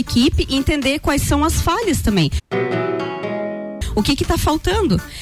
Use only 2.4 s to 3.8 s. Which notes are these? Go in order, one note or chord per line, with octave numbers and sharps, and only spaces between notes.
C3 F#3 B3
E3 F#3 B3
C#4
G#3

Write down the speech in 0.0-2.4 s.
equipe e entender quais são as falhas também.